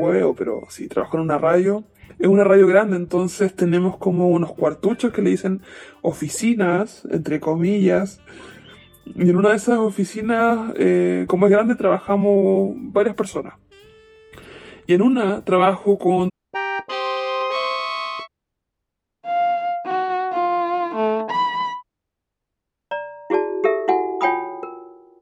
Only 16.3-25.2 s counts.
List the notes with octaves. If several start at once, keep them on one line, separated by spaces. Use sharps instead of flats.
G4 G5 A#5
G4 C5 C6 D#6
E5 C#6
F5
F#4
F4
A3
B5
D5 A#5
E4 F#4 G#4 D5 A5
G4 A4 A#4 E5
E4 F#4 F#5 G#5
F4 C#5 G5 G#5 B5 D#6
A#4